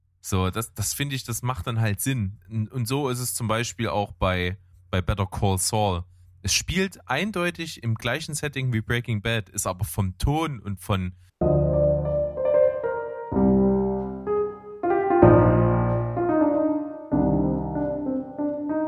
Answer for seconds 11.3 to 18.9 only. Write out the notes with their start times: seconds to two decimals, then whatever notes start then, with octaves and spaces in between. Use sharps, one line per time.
11.41 D2 D3 F3 D#5
11.69 C5
11.73 D5
12.05 D5
12.37 C5
12.45 D5
12.54 C5
12.84 A#4
13.32 C2 C3 G3
14.27 G#4
14.83 F4
14.90 G4
15.10 F4
15.22 A#1 A#2 F3 D#4
16.17 F4
16.29 D#4
16.41 D4
16.54 D#4
17.12 C2 C3 D#3 D4
17.44 C4
17.75 D4
18.06 C4
18.38 D4
18.69 D#4